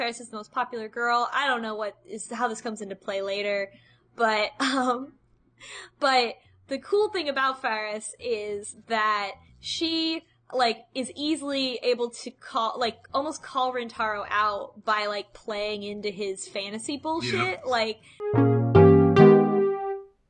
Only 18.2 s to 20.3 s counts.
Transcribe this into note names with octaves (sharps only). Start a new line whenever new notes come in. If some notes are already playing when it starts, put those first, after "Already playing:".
Already playing: G#4
A#2 A#3 C#4
G2 E3 A#3 C#4 G4
D#3 G#3 B3 G4